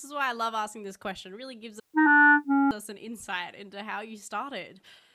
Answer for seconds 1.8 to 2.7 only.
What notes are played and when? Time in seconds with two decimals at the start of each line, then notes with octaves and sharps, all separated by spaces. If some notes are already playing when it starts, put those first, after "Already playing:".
1.96 D#4
2.06 D4
2.47 C#4